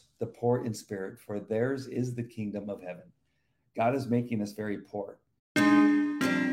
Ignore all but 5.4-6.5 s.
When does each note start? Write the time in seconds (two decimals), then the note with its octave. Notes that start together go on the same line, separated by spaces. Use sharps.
5.56 G#3 D4 D#4 G#4 D#5
6.21 F2 C3 G3 C4 D4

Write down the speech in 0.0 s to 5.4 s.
the poor in spirit, for theirs is the kingdom of heaven. God is making us very poor,